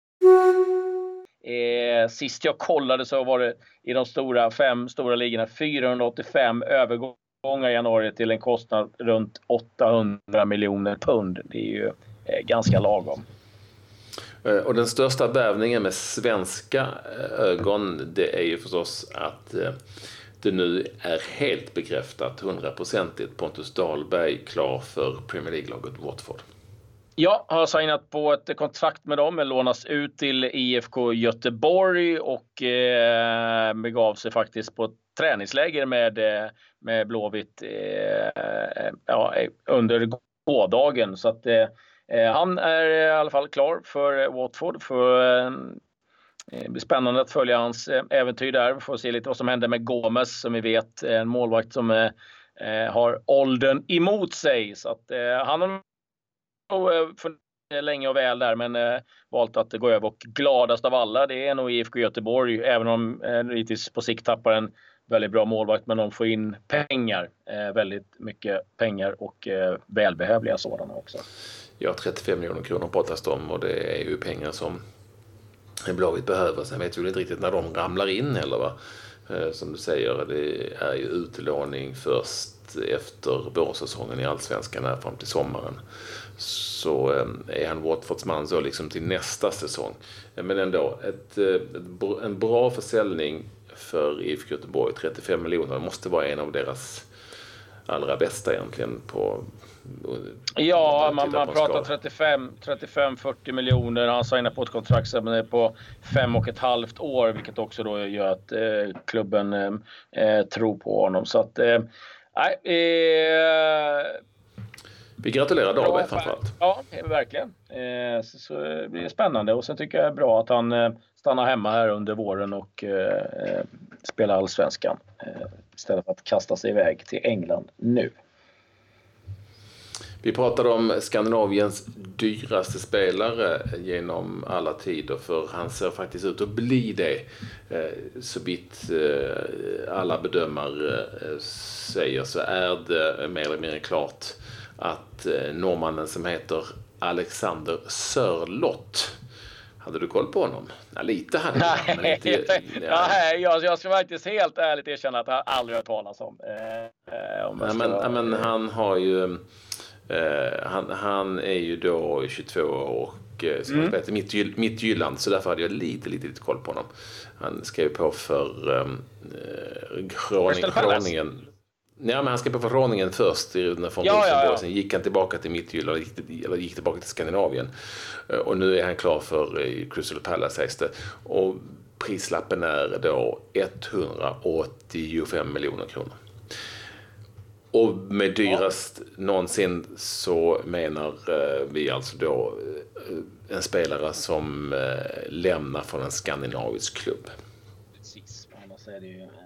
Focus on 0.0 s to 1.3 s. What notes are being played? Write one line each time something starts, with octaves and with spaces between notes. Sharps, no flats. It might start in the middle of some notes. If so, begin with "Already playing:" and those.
F#4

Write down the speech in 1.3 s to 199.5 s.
Eh, sist jag kollade så var det i de stora fem stora ligorna 485 övergångar gånger i januari till en kostnad runt 800 miljoner pund. Det är ju eh, ganska lagom. Eh, och den största värvningen med svenska eh, ögon det är ju förstås att det nu är helt bekräftat hundraprocentigt Pontus Dahlberg klar för Premier League-laget Watford. Ja, har signat på ett kontrakt med dem, lånas ut till IFK Göteborg och eh, begav sig faktiskt på ett träningsläger med, eh, med Blåvitt eh, ja, under gårdagen. Så att eh, eh, han är i alla fall klar för Watford. För, eh, det blir spännande att följa hans eh, äventyr där. Vi får se lite vad som händer med Gomes som vi vet är en målvakt som eh, har åldern emot sig. Så att eh, han har Eh, länge och väl där men eh, valt att gå över och gladast av alla det är nog IFK Göteborg även om eh, på sikt tappar en väldigt bra målvakt men de får in pengar. Eh, väldigt mycket pengar och eh, välbehövliga sådana också. Ja, 35 miljoner kronor pratas det om och det är ju pengar som Blåvitt behöver. Sen vet vi inte riktigt när de ramlar in heller. Va? Eh, som du säger, det är ju utlåning först efter vårsäsongen i Allsvenskan här fram till sommaren. Så eh, är han Watfords man så liksom till nästa säsong. Men ändå, ett, ett, en bra försäljning för IFK Göteborg. 35 miljoner. Det måste vara en av deras allra bästa egentligen på Ja, man, man pratar 35-40 miljoner. Han signar på ett kontrakt som är på fem och ett halvt år vilket också då gör att eh, klubben eh, eh tror på honom. Så att, eh, eh, vi gratulerar Dahlberg framförallt. Ja, verkligen. Eh, så, så det blir spännande och sen tycker jag det är bra att han eh, stannar hemma här under våren och eh, spelar allsvenskan istället för att kasta sig iväg till England nu. Vi pratade om Skandinaviens dyraste spelare genom alla tider för han ser faktiskt ut att bli det. Så vitt alla bedömare säger så är det mer eller mindre klart att norrmannen som heter Alexander Sörlott hade du koll på honom? Ja, lite hade jag. Men inte, ja. Nej, jag, jag ska faktiskt helt ärligt erkänna att jag aldrig hört talas om. Eh, om ja, men, ja, men han har ju... Eh, han, han är ju då 22 år och eh, ska mm. spela mitt, mitt Jylland. Så därför hade jag lite, lite, lite koll på honom. Han skrev på för eh, Groningen. Ja, men han skrev på förordningen först från ja, Rosenborg. Ja, ja. Sen gick han tillbaka till Midtjylland, eller gick tillbaka till Skandinavien. Eh, och nu är han klar för eh, Crystal Palace sägs det. Och prislappen är då 185 miljoner kronor. Och med dyrast ja. någonsin så menar eh, vi alltså då en spelare som lämnar från en skandinavisk klubb så är det ju